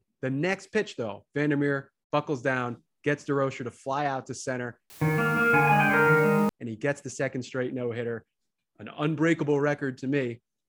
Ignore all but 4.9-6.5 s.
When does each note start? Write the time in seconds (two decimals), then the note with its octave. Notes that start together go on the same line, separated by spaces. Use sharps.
5.01 D#3
5.18 A#3
5.36 A#3
5.53 D3 G#5
5.67 G#3 G#5
5.80 G5
5.89 D3 A#4
6.07 D#3
6.23 G#3